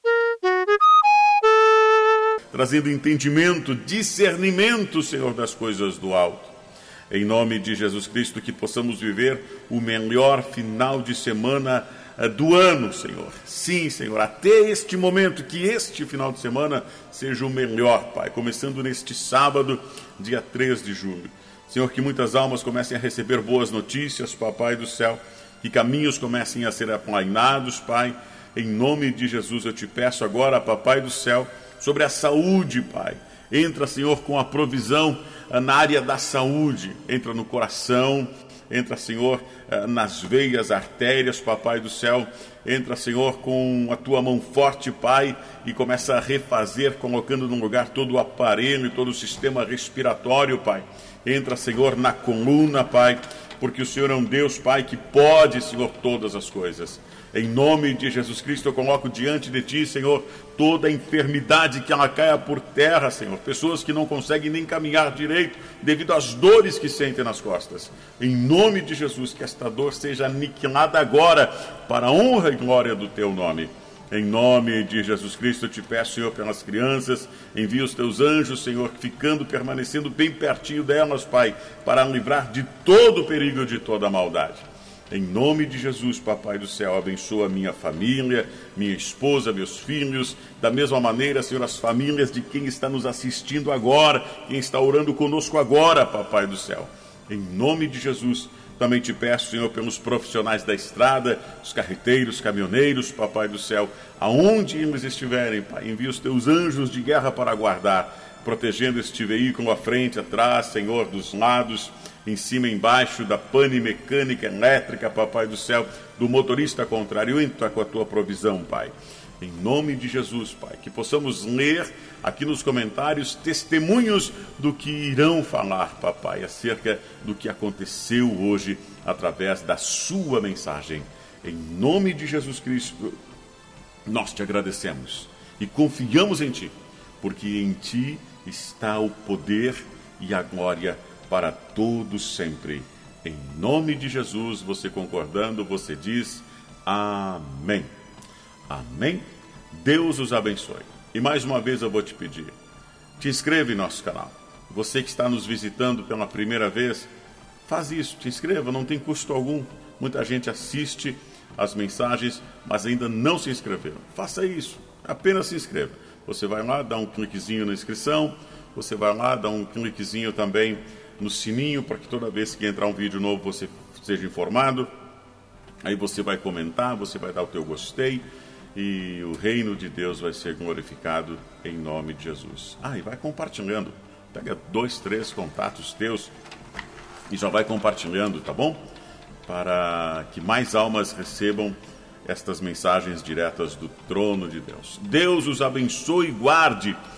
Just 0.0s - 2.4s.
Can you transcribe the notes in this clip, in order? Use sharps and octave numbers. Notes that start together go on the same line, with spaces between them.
A#4
F#4
G#4
D#6
G#5
A4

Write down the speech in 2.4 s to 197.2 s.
trazendo entendimento, discernimento, Senhor, das coisas do alto em nome de Jesus Cristo, que possamos viver o melhor final de semana eh, do ano, Senhor. Sim, Senhor, até este momento, que este final de semana seja o melhor, Pai, começando neste sábado, dia 3 de julho. Senhor, que muitas almas comecem a receber boas notícias, Papai do céu, que caminhos comecem a ser aplainados, Pai. Em nome de Jesus eu te peço agora, Papai do céu, sobre a saúde, Pai. Entra, Senhor, com a provisão na área da saúde, entra no coração, entra, Senhor, eh, nas veias, artérias, Papai do céu, entra, Senhor, com a tua mão forte, Pai, e começa a refazer, colocando no lugar todo o aparelho, todo o sistema respiratório, Pai. Entra, Senhor, na coluna, Pai, porque o Senhor é um Deus, Pai, que pode, Senhor, todas as coisas. Em nome de Jesus Cristo, eu coloco diante de Ti, Senhor, toda enfermidade que ela caia por terra, Senhor. Pessoas que não conseguem nem caminhar direito devido às dores que sentem nas costas. Em nome de Jesus, que esta dor seja aniquilada agora, para a honra e glória do Teu nome. Em nome de Jesus Cristo, eu te peço, Senhor, pelas crianças, envia os teus anjos, Senhor, ficando, permanecendo bem pertinho delas, Pai, para livrar de todo o perigo, de toda a maldade. Em nome de Jesus, Papai do céu, abençoa minha família, minha esposa, meus filhos. Da mesma maneira, Senhor, as famílias de quem está nos assistindo agora, quem está orando conosco agora, Papai do céu. Em nome de Jesus, também te peço, Senhor, pelos profissionais da estrada, os carreteiros, caminhoneiros, Papai do céu, aonde eles estiverem, Pai, envia os teus anjos de guerra para guardar, protegendo este veículo à frente, atrás, Senhor, dos lados em cima embaixo da pane mecânica, elétrica, Papai do céu, do motorista contrário. Entra com a tua provisão, Pai. Em nome de Jesus, Pai, que possamos ler aqui nos comentários testemunhos do que irão falar, Papai, acerca do que aconteceu hoje através da Sua mensagem. Em nome de Jesus Cristo, nós te agradecemos e confiamos em Ti, porque em Ti está o poder e a glória para todos sempre. Em nome de Jesus, você concordando, você diz Amém. Amém. Deus os abençoe. E mais uma vez eu vou te pedir: te inscreva em nosso canal. Você que está nos visitando pela primeira vez, faz isso, te inscreva, não tem custo algum. Muita gente assiste as mensagens, mas ainda não se inscreveu. Faça isso, apenas se inscreva. Você vai lá, dá um cliquezinho na inscrição, você vai lá, dá um cliquezinho também no sininho para que toda vez que entrar um vídeo novo você seja informado. Aí você vai comentar, você vai dar o teu gostei e o reino de Deus vai ser glorificado em nome de Jesus. Ah, e vai compartilhando. Pega dois, três contatos teus e já vai compartilhando, tá bom? Para que mais almas recebam estas mensagens diretas do trono de Deus. Deus os abençoe e guarde.